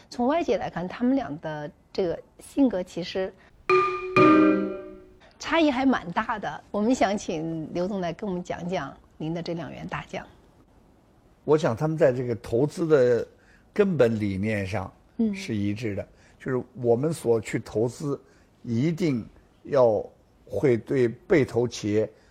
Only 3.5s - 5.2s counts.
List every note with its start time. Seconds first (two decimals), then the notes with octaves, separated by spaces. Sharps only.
3.70 F#4
4.16 G3 C4 D#4 F#4